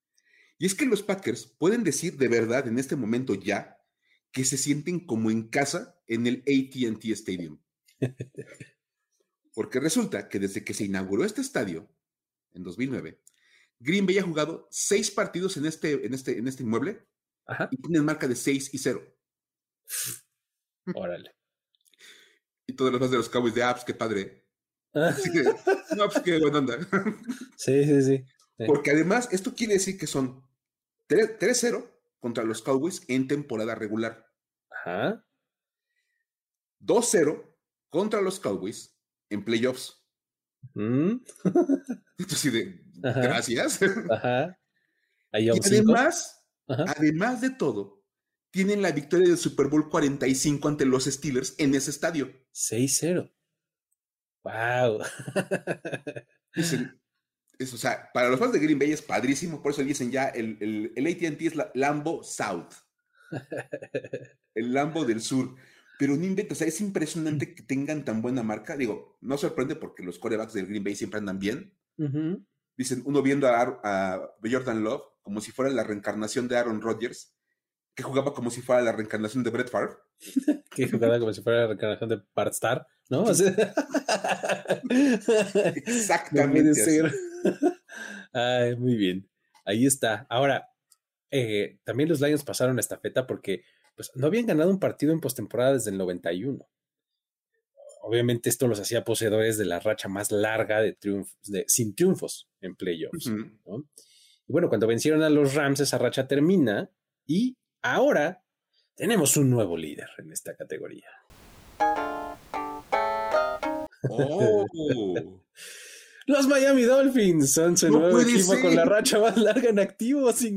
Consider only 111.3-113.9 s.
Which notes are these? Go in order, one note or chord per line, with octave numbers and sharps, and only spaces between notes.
D#3 G#5
D3 G#3 A3 F4
D3 G4
A3 G#4 C#5 G5
C3 D#5 F5
C#4 D#4